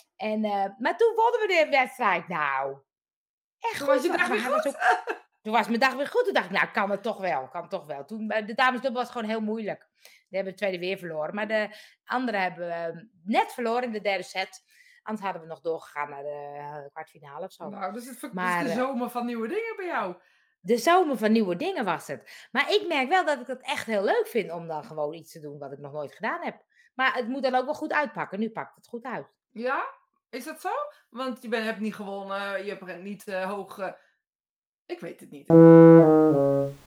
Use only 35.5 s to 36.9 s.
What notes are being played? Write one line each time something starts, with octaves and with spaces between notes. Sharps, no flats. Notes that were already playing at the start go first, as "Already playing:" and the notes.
Already playing: E3
D#3
C#3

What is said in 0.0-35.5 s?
En, eh, maar toen wonnen we de wedstrijd. Nou, echt Toen was je goed. dag weer was ook- toen was mijn dag weer goed. Toen dacht ik, nou, kan het toch wel. Kan het toch wel. Toen, eh, de damesdubbel was gewoon heel moeilijk. Die hebben de tweede weer verloren. Maar de anderen hebben eh, net verloren in de derde set. Anders hadden we nog doorgegaan naar de eh, kwartfinale of zo. Nou, dus het is Maar, de eh, zomer van nieuwe dingen bij jou. De zomer van nieuwe dingen was het. Maar ik merk wel dat ik het echt heel leuk vind om dan gewoon iets te doen wat ik nog nooit gedaan heb. Maar het moet dan ook wel goed uitpakken. Nu pakt het goed uit. Ja? Is dat zo? Want je bent, hebt niet gewonnen. Je hebt niet eh, hoog... ik weet het niet.